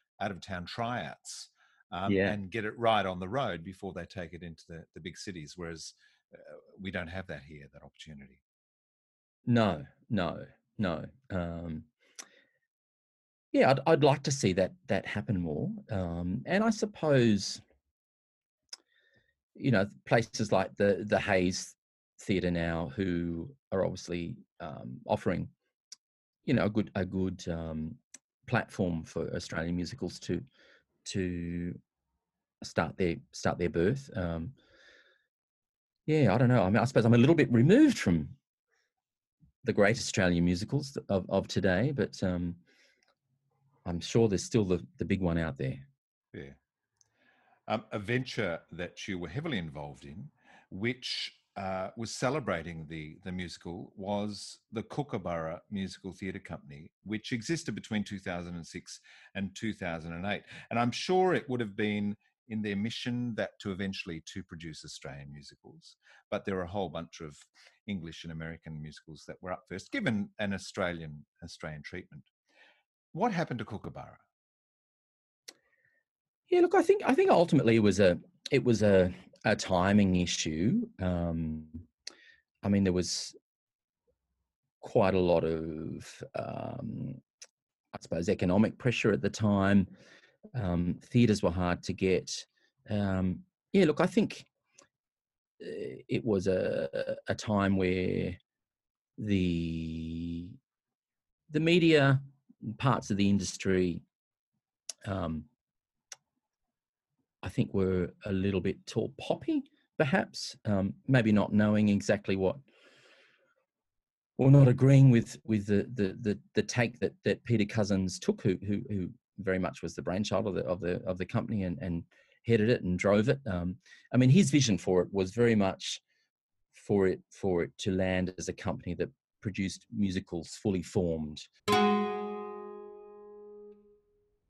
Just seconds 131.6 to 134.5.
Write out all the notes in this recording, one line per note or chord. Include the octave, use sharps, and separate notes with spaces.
G#3 F#4